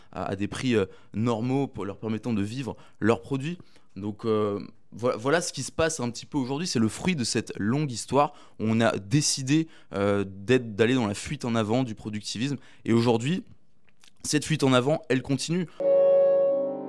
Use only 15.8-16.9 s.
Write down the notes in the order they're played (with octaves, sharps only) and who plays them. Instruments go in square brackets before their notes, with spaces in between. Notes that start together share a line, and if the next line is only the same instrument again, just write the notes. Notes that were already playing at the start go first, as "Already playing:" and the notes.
Already playing: [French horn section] G#2 D#3 F#3 C#5
D3 G3 C4 D#4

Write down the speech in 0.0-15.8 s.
à, des prix euh, normaux pour leur permettant de vivre leurs produits. Donc euh, voilà, ce qui se passe un petit peu aujourd'hui. C'est le fruit de cette longue histoire on a décidé d'aller dans la fuite en avant du productivisme. Et aujourd'hui, cette fuite en avant, elle continue.